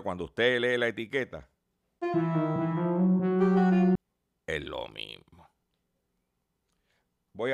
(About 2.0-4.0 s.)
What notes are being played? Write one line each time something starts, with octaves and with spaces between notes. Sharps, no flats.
F4
E3 E4
D#3
E3
F3
F#3
F#3
G4
F#4
F4